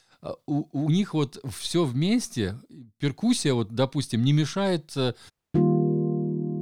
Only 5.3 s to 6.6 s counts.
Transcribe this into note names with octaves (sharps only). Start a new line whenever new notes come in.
D#3 G3 A#3 F4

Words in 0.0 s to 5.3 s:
а, у, у них вот все вместе, перкуссия, вот, допустим, не мешает э,